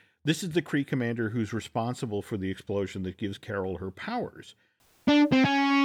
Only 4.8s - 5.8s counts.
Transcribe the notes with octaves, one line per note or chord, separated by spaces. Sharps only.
D4
C4
C#4